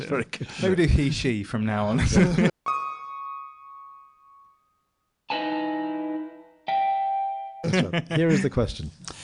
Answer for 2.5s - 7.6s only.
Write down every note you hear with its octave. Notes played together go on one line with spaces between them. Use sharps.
C#6 D#6
D#4 E4 B4 G#5 A5
E5 G5